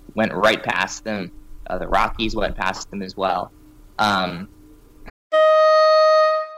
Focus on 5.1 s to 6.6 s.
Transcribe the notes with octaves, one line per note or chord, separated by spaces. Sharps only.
D#5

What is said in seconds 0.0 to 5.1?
went right past them. Uh, the Rockies went past them as well. Um,